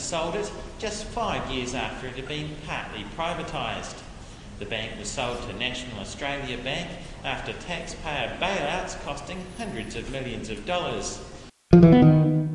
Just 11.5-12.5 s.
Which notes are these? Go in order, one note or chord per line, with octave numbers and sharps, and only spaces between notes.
F3
E3
B3
D#3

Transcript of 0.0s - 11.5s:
sold it just five years after it had been partly privatised. The bank was sold to National Australia Bank after taxpayer bailouts costing hundreds of millions of dollars.